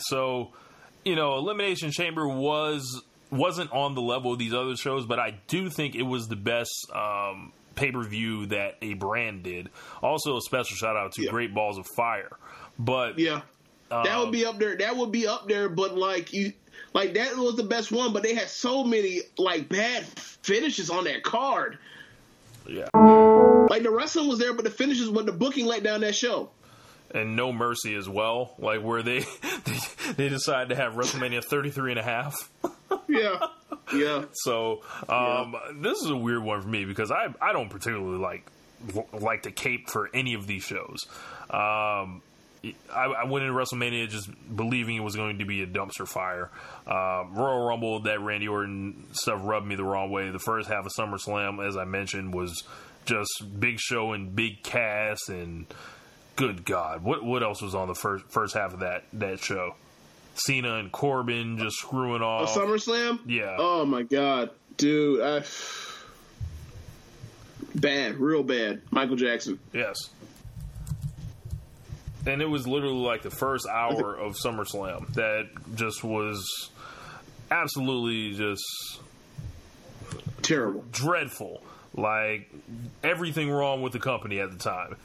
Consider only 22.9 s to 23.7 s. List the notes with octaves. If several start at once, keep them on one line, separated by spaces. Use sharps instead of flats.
A3
B3